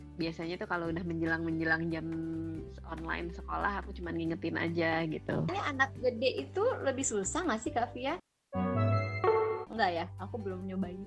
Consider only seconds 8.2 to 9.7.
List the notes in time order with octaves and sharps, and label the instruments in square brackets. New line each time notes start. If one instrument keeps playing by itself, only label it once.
[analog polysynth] F#2 B3 C#5
G#2 E5 E6
C7
[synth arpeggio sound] F#4 A4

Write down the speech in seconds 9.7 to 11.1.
Enggak ya? Aku belum nyobain.